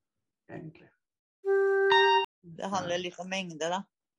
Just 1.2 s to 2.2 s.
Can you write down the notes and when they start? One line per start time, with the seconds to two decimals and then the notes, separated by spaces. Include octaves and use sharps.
1.45 G4
1.92 A#5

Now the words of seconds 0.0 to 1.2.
egentlig.